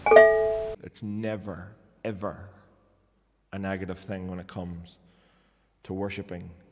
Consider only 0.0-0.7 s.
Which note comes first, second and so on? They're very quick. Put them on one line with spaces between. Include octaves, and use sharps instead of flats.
G#5 A4 E5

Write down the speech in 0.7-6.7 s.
It's never, ever a negative thing when it comes to worshiping